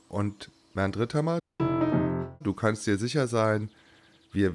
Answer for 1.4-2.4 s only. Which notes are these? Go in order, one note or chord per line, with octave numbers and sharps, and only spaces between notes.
F1 E4
D#4
F2 C3